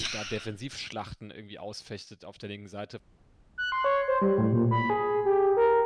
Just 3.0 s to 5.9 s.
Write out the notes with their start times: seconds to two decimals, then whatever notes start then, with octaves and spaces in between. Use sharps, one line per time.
3.58 F#6
3.72 C6
3.84 C#5
4.08 C5
4.22 G3
4.38 A2
4.52 A#2
4.71 B5
4.90 G#4
5.25 G4
5.57 A#4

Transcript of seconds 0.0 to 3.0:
da Defensivschlachten irgendwie ausfechtet auf der linken Seite.